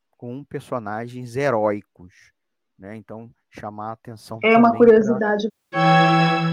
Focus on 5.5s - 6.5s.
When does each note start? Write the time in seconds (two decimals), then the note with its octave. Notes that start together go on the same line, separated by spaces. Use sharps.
5.73 E3 C#5 G5 E6 G#6